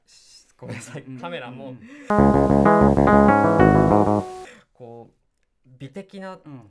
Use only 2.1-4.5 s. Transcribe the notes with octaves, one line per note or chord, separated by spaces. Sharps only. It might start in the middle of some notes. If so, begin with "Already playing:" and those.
Already playing: G#3
C#2
C#2
C#2
E3 G#3
C#2
C#2
G#3
C#2
G#2 C#4
E3
G#1 F#4
E3
G#2
G#2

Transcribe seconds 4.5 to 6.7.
こう美的なうん。